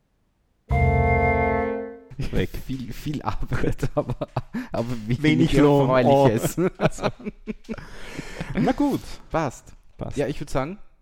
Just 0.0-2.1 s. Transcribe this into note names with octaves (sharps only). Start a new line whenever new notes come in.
E1 C2 A3 C4 A#4 F5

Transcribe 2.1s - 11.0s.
weg. viel, viel Arbeit, aber, aber wenig Lohn. Erfreuliches. Oh. Also. Na gut. Passt. Passt. Ja, ich würde sagen,